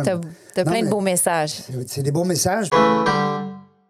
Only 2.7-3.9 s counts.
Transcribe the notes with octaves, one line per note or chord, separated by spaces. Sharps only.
C#3 E3 A3 B4
D3 G3 G4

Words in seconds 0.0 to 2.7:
T'as as plein de beaux messages. c'est- des beaux messages.